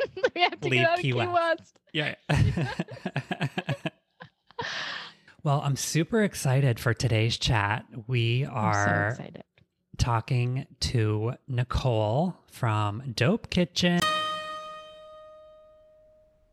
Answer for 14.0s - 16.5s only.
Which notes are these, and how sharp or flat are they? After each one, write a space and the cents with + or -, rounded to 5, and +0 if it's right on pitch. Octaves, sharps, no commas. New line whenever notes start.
D#5 -5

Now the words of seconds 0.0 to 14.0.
we have to Leave get out of Key Key West. West. yeah. well, I'm super excited for today's chat. We are so excited. talking to Nicole from Dope Kitchen.